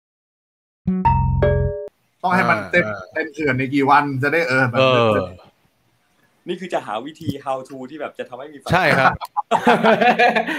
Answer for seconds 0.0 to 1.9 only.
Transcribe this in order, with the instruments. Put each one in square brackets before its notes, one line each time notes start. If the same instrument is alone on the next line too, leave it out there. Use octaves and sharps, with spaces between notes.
[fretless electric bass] F#3
[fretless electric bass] F1 C2 [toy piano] A#5
[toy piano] G#4 D5